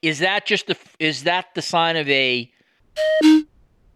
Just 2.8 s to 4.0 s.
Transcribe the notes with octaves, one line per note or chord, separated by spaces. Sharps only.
D#5
D#4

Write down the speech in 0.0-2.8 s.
Is that just the is that the sign of a